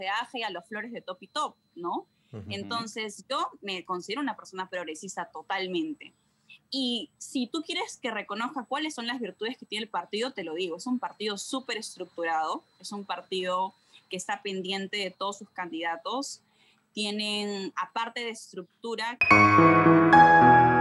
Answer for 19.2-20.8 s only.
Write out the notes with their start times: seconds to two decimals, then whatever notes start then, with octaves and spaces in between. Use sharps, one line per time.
19.21 D#7
19.31 G#2 C#6 C#7
19.58 E3
19.86 E3
20.13 E2 G#5 G#6
20.41 B2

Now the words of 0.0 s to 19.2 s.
de Aje y a los flores de Top y Top, ¿no? Entonces yo me considero una persona progresista totalmente. Y si tú quieres que reconozca cuáles son las virtudes que tiene el partido, te lo digo, es un partido súper estructurado, es un partido que está pendiente de todos sus candidatos. Tienen, aparte de estructura,